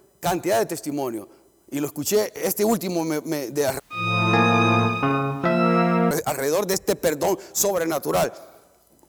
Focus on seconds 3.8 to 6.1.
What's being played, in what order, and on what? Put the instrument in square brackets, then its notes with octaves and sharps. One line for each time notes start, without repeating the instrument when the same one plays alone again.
[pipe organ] A2 F3 [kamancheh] D#6
[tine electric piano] A#3 G#5
C#3
[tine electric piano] F3 E5 [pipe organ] A#3 [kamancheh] E6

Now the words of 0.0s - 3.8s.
cantidad de testimonios, y lo escuché, este último, de